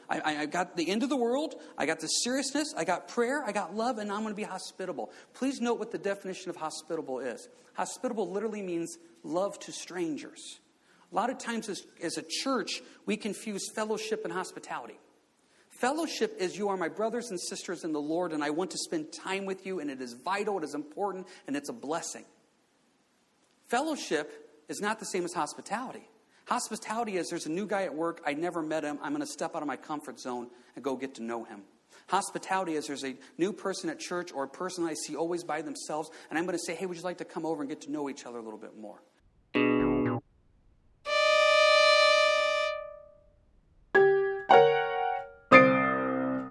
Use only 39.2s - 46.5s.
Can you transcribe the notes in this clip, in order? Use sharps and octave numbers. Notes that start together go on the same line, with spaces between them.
B2 D4 G#4
G#1
A#2
D5 D#5
G4 G#6
A#4 C#5 F#5 G5
C2 C5 D#6 A6 C7 D7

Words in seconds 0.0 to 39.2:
I, I, I, got the end of the world. I got the seriousness. I got prayer. I got love, and I'm going to be hospitable. Please note what the definition of hospitable is. Hospitable literally means love to strangers. A lot of times, as, as a church, we confuse fellowship and hospitality. Fellowship is you are my brothers and sisters in the Lord, and I want to spend time with you, and it is vital, it is important, and it's a blessing. Fellowship is not the same as hospitality. Hospitality is there's a new guy at work, I never met him, I'm going to step out of my comfort zone and go get to know him. Hospitality is there's a new person at church or a person I see always by themselves, and I'm going to say, hey, would you like to come over and get to know each other a little bit more?